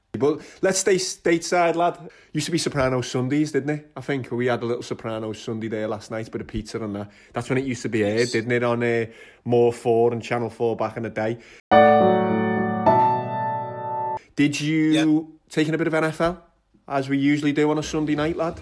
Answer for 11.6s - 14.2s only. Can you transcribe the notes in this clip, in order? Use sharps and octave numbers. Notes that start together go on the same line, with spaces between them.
A2 D5 F#5
F#3
A2
F#3
B2 E5 A5